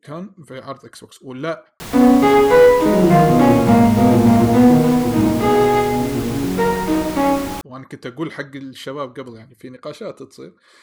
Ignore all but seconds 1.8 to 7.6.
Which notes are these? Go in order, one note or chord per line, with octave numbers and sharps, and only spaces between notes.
B3 C#4
G#4
B4
D#4
G#3
F#3
F3
D#3 F4
B2
C#4
A#2
G#2 A#3
B2 A#3
A#2
G#2 A#3
A#2
B2 B3
D#3
B3
A#2
D#4
G#2
A#2
B2 G#4
B2
C#3
A#2
C#3
F#3
A#4
D#4
C#4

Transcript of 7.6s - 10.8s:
وأنا كنت أقول حق الشباب قبل يعني في نقاشات تصير